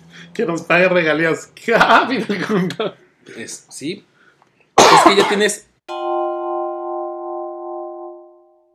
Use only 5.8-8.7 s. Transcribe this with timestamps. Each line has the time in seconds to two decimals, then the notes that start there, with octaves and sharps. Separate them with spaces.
5.89 F4 D#5 F#5 G5 A5 C6